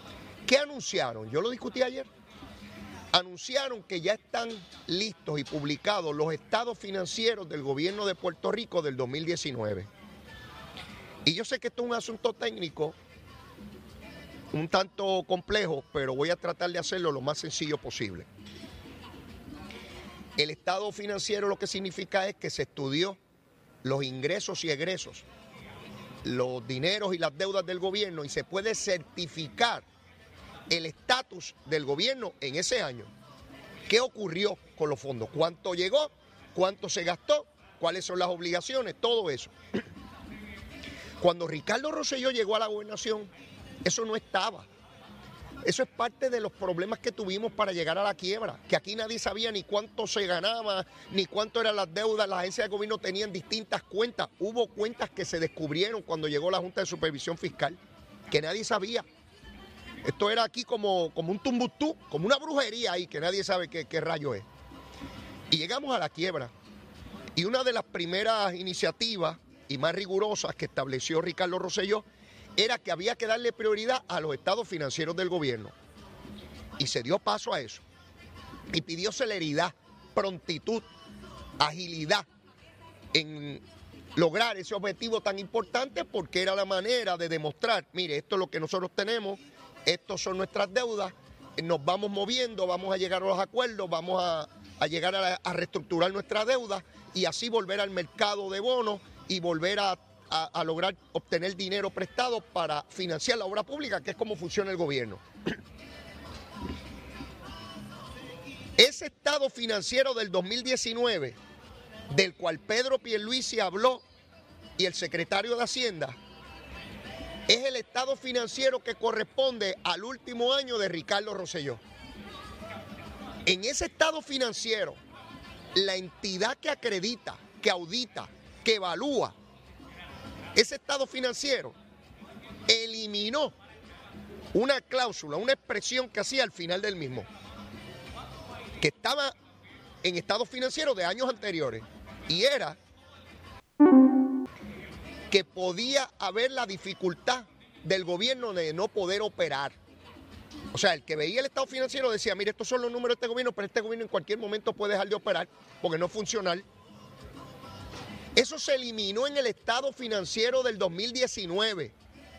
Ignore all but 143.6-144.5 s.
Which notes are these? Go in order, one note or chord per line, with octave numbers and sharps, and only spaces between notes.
D4
F#4
C4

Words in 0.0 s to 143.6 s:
¿Qué anunciaron? Yo lo discutí ayer. Anunciaron que ya están listos y publicados los estados financieros del gobierno de Puerto Rico del 2019. Y yo sé que esto es un asunto técnico un tanto complejo, pero voy a tratar de hacerlo lo más sencillo posible. El estado financiero lo que significa es que se estudió los ingresos y egresos, los dineros y las deudas del gobierno y se puede certificar el estatus del gobierno en ese año. ¿Qué ocurrió con los fondos? ¿Cuánto llegó? ¿Cuánto se gastó? ¿Cuáles son las obligaciones? Todo eso. Cuando Ricardo Rosselló llegó a la gobernación, eso no estaba. Eso es parte de los problemas que tuvimos para llegar a la quiebra, que aquí nadie sabía ni cuánto se ganaba, ni cuánto eran las deudas, las agencias de gobierno tenían distintas cuentas. Hubo cuentas que se descubrieron cuando llegó la Junta de Supervisión Fiscal, que nadie sabía. Esto era aquí como, como un tumbutú, como una brujería ahí, que nadie sabe qué, qué rayo es. Y llegamos a la quiebra. Y una de las primeras iniciativas y más rigurosas que estableció Ricardo Rosselló era que había que darle prioridad a los estados financieros del gobierno. Y se dio paso a eso. Y pidió celeridad, prontitud, agilidad en lograr ese objetivo tan importante porque era la manera de demostrar, mire, esto es lo que nosotros tenemos, estos son nuestras deudas, nos vamos moviendo, vamos a llegar a los acuerdos, vamos a, llegar a, reestructurar nuestra deuda y así volver al mercado de bonos y volver a a, lograr obtener dinero prestado para financiar la obra pública, que es como funciona el gobierno. Ese estado financiero del 2019, del cual Pedro Pierluisi habló y el secretario de Hacienda, es el estado financiero que corresponde al último año de Ricardo Rosselló. En ese estado financiero, la entidad que acredita, que audita, que evalúa ese estado financiero eliminó una cláusula, una expresión que hacía al final del mismo, que estaba en estado financiero de años anteriores, y era